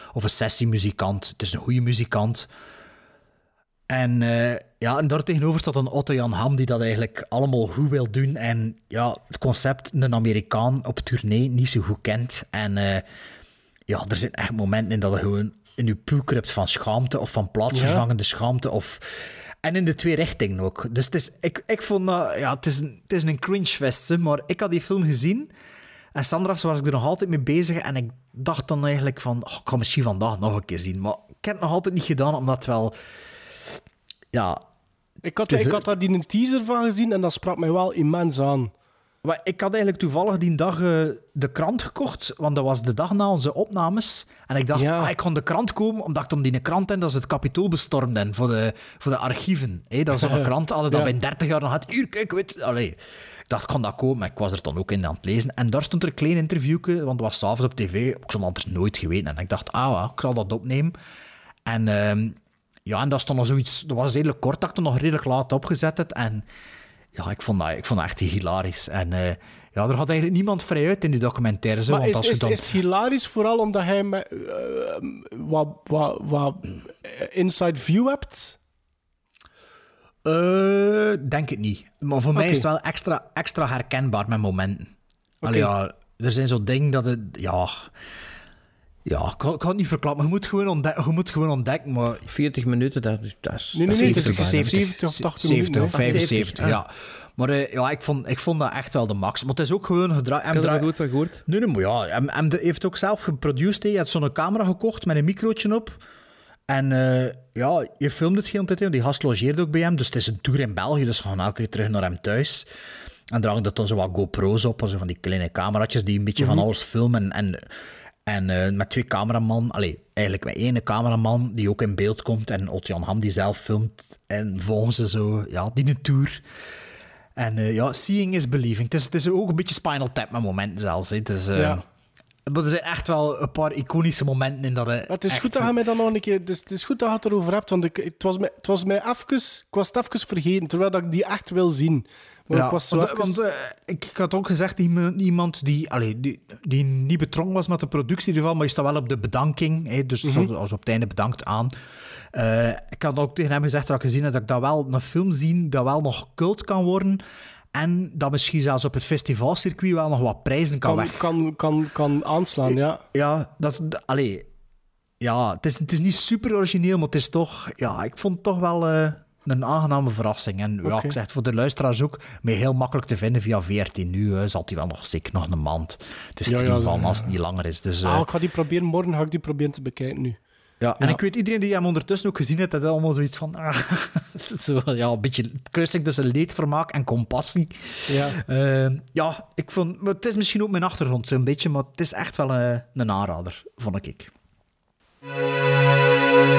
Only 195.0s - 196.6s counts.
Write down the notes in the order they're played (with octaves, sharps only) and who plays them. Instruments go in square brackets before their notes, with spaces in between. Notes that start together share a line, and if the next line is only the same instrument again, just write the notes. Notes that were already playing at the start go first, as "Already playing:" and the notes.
[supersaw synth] C#3 B4 E7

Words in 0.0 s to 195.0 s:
of een sessiemuzikant. Het is een goede muzikant. En, eh, ja, en daar tegenover staat een Otto Jan Ham die dat eigenlijk allemaal goed wil doen. En ja, het concept een Amerikaan op tournee niet zo goed kent. En eh, ja, er zijn echt momenten in dat je gewoon in je kruipt van schaamte of van plaatsvervangende schaamte. Of... En in de twee richtingen ook. Dus het is, ik, ik vond dat, ja, het is een, het is een cringefest, hè, maar ik had die film gezien. En Sandra was ik er nog altijd mee bezig. En ik dacht dan eigenlijk van, oh, ik ga misschien vandaag nog een keer zien. Maar ik heb het nog altijd niet gedaan, omdat het wel... Ja, Ik had, is- ik had daar die een teaser van gezien en dat sprak mij wel immens aan. Maar ik had eigenlijk toevallig die dag eh, de krant gekocht, want dat was de dag na onze opnames. En ik dacht, Ja. ah, ik kon de krant komen, omdat ik dan die krant en dat ze het kapitool bestormden voor de, voor de archieven. Dat is zo'n krant, hadden dat Ja. bij 30 jaar nog had. Hier, kijk, weet Allee. Ik dacht, ik kon dat komen, maar ik was er dan ook in aan het lezen. En daar stond er een klein interviewje, want dat was s'avonds op tv. Ik zou anders nooit geweten. En ik dacht, ah, ik zal dat opnemen. En ehm, ja, en dat stond nog zoiets, dat was redelijk kort, dat ik het nog redelijk laat opgezet had. En ja, ik vond dat, ik vond dat echt hilarisch. En eh, ja, er had eigenlijk niemand vrij uit in die documentaire. Zo, Maar want is, als je is, dan... is het hilarisch vooral omdat hij met, eh, wat, wat, wat eh, inside view hebt? Denk het niet. Maar voor mij is het wel extra, extra herkenbaar met momenten. Allee, ja, er zijn zo dingen dat het... Ja, ja ik, kan, ik kan het niet verklappen. Je moet gewoon, ontdek- je moet gewoon ontdekken, maar... 40 minuten, dat is... Dat is Nee, nee, nee, het is 70, 70 of 80 70 minuten, of hè? 75, Ah. ja. Maar eh, ja, ik vond, ik vond dat echt wel de max. Maar het is ook gewoon gedraaid. Ik heb er goed van gehoord. Nee, nee, maar ja, hem, hem de- heeft ook zelf geproduceerd. Hij had zo'n camera gekocht met een microotje op. En eh, ja, je filmt het geen tijd. Die gast logeerde ook bij hem. Dus het is een tour in België. Dus we gaan elke keer terug naar hem thuis. En daar hangt dan zo wat GoPro's op. Zo van die kleine cameraatjes die een beetje van Mhm. alles filmen. En, en eh, met twee cameraman. Allee, eigenlijk met één cameraman die ook in beeld komt. En Otjan Ham die zelf filmt. En volgen ze zo, ja, die een tour. En eh, ja, seeing is believing. Het is, het is ook een beetje Spinal Tap met momenten zelfs. hè. Het is, eh, Ja. Maar er zijn echt wel een paar iconische momenten in dat... eh, Het is echt- goed dat je mij dan nog een keer... Het is, het is goed dat je het erover hebt, want ik, het, was mij, het was mij even... Ik was het even vergeten, terwijl dat ik die echt wil zien. Maar Ja, ik was zo want, even- want, eh, ik, ik had ook gezegd, iemand, die, allee, die, die niet betrokken was met de productie ervan, maar je staat wel op de bedanking. Hè, dus Mhm. als op het einde bedankt aan. Eh, ik had ook tegen hem gezegd dat ik gezien heb dat ik dat wel een film zie dat wel nog cult kan worden. En dat misschien zelfs op het festivalcircuit wel nog wat prijzen kan, kan, weg. kan, kan, kan aanslaan, ja. Ja, dat, allee, ja het, is, het is niet super origineel, maar het is toch, ja, ik vond het toch wel eh, een aangename verrassing. En ja, Oké. ik zeg het voor de luisteraars ook, maar heel makkelijk te vinden via VRT Nu. eh, zal hij wel nog zeker nog een maand te Ja, ja, streamen van ja. als het niet langer is. Dus, eh, Ah, ik ga die proberen, morgen ga ik die proberen te bekijken nu. Ja, en ja. ik weet, iedereen die hem ondertussen ook gezien heeft, had allemaal zoiets van... Ah, het is zo, ja, een beetje kruising tussen leedvermaak en compassie. Ja. Eh, ja, ik vond... Maar het is misschien ook mijn achtergrond zo'n beetje, maar het is echt wel eh, een aanrader, vond ik.